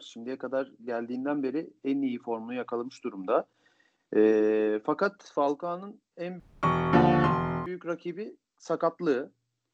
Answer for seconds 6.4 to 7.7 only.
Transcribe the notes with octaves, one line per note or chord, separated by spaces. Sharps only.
E1 C#6
D#2 D3 F3
E1 C6